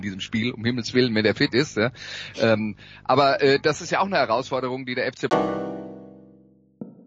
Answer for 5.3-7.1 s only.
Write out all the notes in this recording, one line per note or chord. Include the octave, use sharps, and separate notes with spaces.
C2 D#3 E3 D4 F#4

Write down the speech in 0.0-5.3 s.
diesem Spiel, um Himmels Willen, wenn der fit ist. Ja. Ähm, aber äh, das ist ja auch eine Herausforderung, die der FC